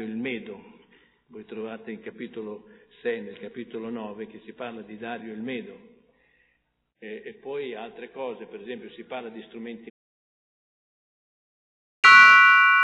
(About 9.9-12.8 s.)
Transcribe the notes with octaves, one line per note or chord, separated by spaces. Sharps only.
C#6 E6 F#6 B6 D7 F7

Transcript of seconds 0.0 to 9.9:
il Medo. Voi trovate in capitolo 6, nel capitolo 9, che si parla di Dario il Medo. E, e poi altre cose, per esempio si parla di strumenti